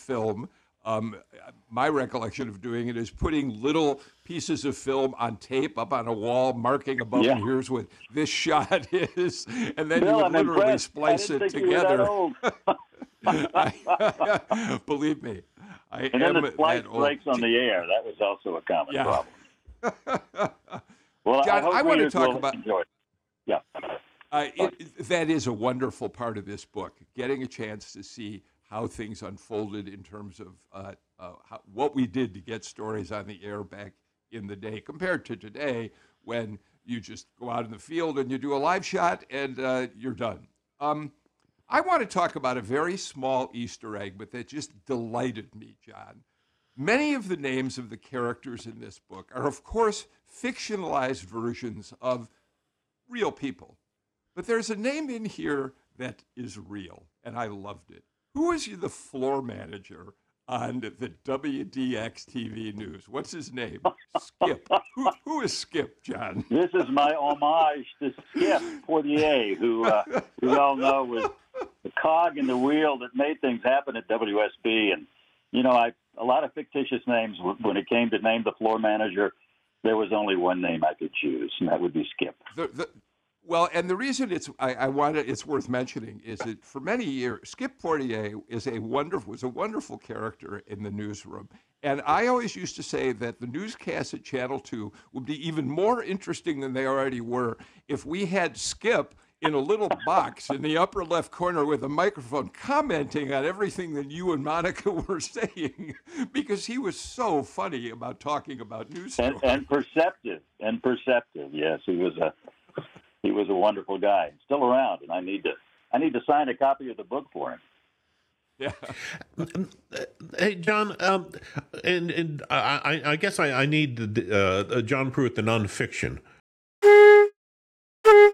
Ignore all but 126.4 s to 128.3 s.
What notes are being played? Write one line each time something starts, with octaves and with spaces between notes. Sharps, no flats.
G#4
A4
G#4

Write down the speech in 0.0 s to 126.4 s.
film. Um, my recollection of doing it is putting little pieces of film on tape up on a wall, marking above, yeah. and here's what this shot is. And then Bill, you would I'm literally impressed. splice it together. Believe me, I and am then the splice breaks on the air. That was also a common yeah. problem. well, John, I, I want to talk about. Yeah. Uh, it, that is a wonderful part of this book, getting a chance to see how things unfolded in terms of uh, uh, how, what we did to get stories on the air back in the day compared to today when you just go out in the field and you do a live shot and uh, you're done. Um, I want to talk about a very small Easter egg, but that just delighted me, John. Many of the names of the characters in this book are, of course, fictionalized versions of real people. But there's a name in here that is real, and I loved it. Who is the floor manager on the WDX TV news? What's his name? Skip. who, who is Skip, John? This is my homage to Skip Portier, who uh, we all know was the cog in the wheel that made things happen at WSB. And, you know, I a lot of fictitious names. When it came to name the floor manager, there was only one name I could choose, and that would be Skip. The, the, well, and the reason it's I, I it's worth mentioning is that for many years, Skip Portier is a wonderful was a wonderful character in the newsroom. And I always used to say that the newscasts at Channel 2 would be even more interesting than they already were if we had Skip in a little box in the upper left corner with a microphone commenting on everything that you and Monica were saying because he was so funny about talking about news and, and perceptive and perceptive. Yes, he was a he was a wonderful guy. Still around, and I need to I need to sign a copy of the book for him. Yeah. Hey, John, um, and and I, I guess I, I need the, uh, John Pruitt, the nonfiction